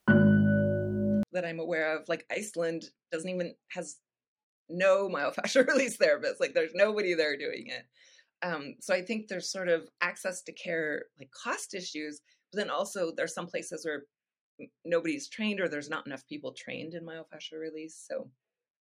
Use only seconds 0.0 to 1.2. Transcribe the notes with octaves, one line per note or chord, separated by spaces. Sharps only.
G#1 F#6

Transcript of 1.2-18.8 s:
that I'm aware of, like Iceland doesn't even has no myofascial release therapist. Like there's nobody there doing it. Um, so I think there's sort of access to care, like cost issues, but then also there's some places where nobody's trained or there's not enough people trained in myofascial release. So